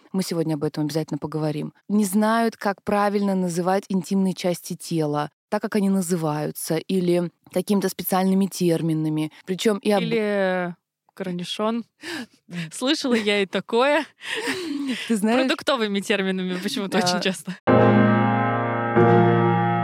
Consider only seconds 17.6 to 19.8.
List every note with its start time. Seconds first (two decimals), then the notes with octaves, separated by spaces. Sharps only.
17.67 A#2 G#3 C4
18.96 A#2 F3 A#3